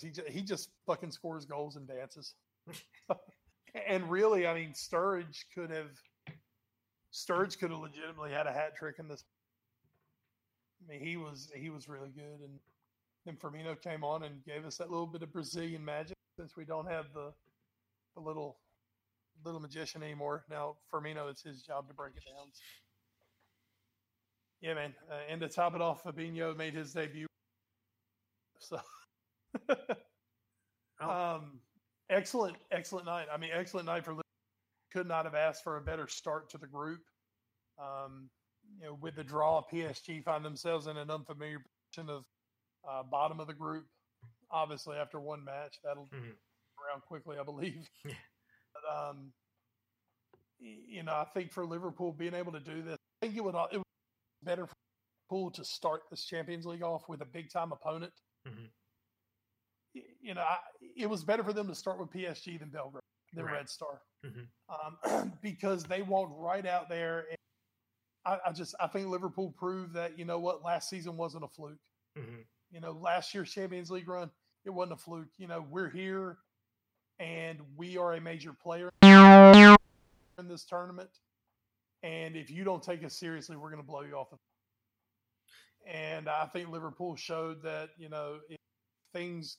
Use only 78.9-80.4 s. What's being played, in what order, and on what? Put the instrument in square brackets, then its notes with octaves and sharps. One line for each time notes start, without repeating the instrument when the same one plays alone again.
[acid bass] G3
G#3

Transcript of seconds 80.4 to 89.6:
in this tournament. And if you don't take us seriously, we're going to blow you off. The- and I think Liverpool showed that, you know, if things